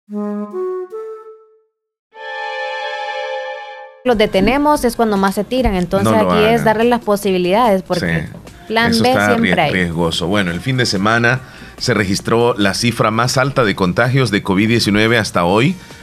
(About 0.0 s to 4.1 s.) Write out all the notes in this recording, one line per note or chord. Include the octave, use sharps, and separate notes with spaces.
G#3
F#4
A4
A4 C5 D5 G#5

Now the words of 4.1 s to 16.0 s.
los detenemos, es cuando más se tiran. Entonces aquí es darles las posibilidades, porque. Plan B siempre hay. riesgoso. Bueno, el fin de semana se registró la cifra más alta de contagios de COVID-19 hasta hoy.